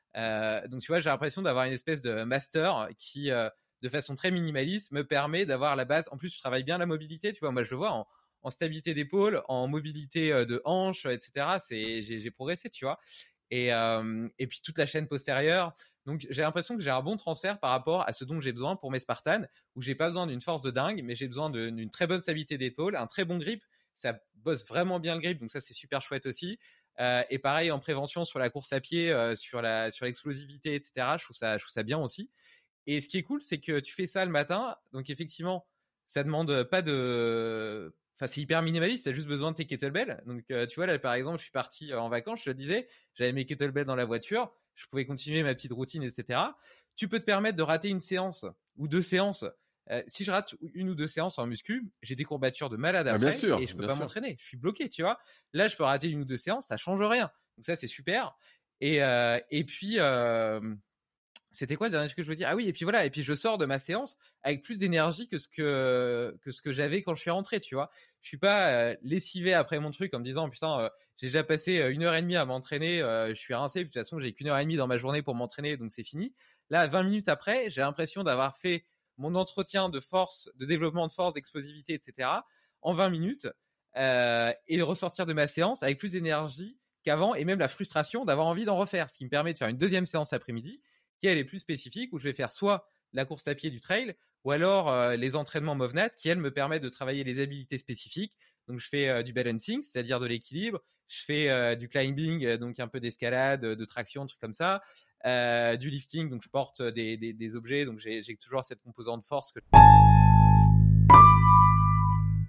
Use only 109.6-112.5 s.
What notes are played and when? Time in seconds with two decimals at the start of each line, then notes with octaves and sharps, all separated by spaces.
109.74 D#1 G#1 G#5 A5
111.10 B5 D6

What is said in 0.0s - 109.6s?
donc tu vois, j'ai l'impression d'avoir une espèce de master qui, de façon très minimaliste, me permet d'avoir la base. En plus, tu travailles bien la mobilité. Tu vois, moi je le vois en, en stabilité d'épaule, en mobilité de hanche, etc. C'est j'ai progressé, tu vois et, euh, et puis toute la chaîne postérieure. Donc j'ai l'impression que j'ai un bon transfert par rapport à ce dont j'ai besoin pour mes Spartans, où j'ai pas besoin d'une force de dingue, mais j'ai besoin d'une très bonne stabilité d'épaule, un très bon grip. Ça bosse vraiment bien le grip, donc ça c'est super chouette aussi. Euh, et pareil en prévention sur la course à pied, euh, sur la sur l'explosivité, etc. Je trouve ça je trouve ça bien aussi. Et ce qui est cool, c'est que tu fais ça le matin, donc effectivement, ça demande pas de Enfin, c'est hyper minimaliste. T'as juste besoin de tes kettlebells. Donc, euh, tu vois là, par exemple, je suis parti euh, en vacances. Je te disais, j'avais mes kettlebells dans la voiture. Je pouvais continuer ma petite routine, etc. Tu peux te permettre de rater une séance ou deux séances euh, si je rate une ou deux séances en muscu, j'ai des courbatures de malade Ah, après bien sûr, et je peux pas m'entraîner. Je suis bloqué, tu vois. Là, je peux rater une ou deux séances, ça change rien. Donc ça, c'est super. Et euh, et puis euh, c'était quoi le dernier truc que je veux dire? Ah oui, et puis voilà, et puis je sors de ma séance avec plus d'énergie que ce que que ce que j'avais quand je suis rentré, tu vois. Je suis pas lessivé après mon truc en me disant putain, j'ai déjà passé une heure et demie à m'entraîner, je suis rincé, puis de toute façon j'ai qu'une heure et demie dans ma journée pour m'entraîner, donc c'est fini. Là, 20 minutes après, j'ai l'impression d'avoir fait mon entretien de force, de développement de force, d'explosivité, etc. en 20 minutes euh, et de ressortir de ma séance avec plus d'énergie qu'avant et même la frustration d'avoir envie d'en refaire, ce qui me permet de faire une deuxième séance après-midi qui elle est plus spécifique où je vais faire soit la course à pied du trail ou alors euh, les entraînements MovNat qui elles me permettent de travailler les habilités spécifiques. Donc je fais euh, du balancing, c'est-à-dire de l'équilibre, je fais euh, du climbing, donc un peu d'escalade, de traction, trucs comme ça, du lifting, donc je porte des, des, objets, donc j'ai toujours cette composante force que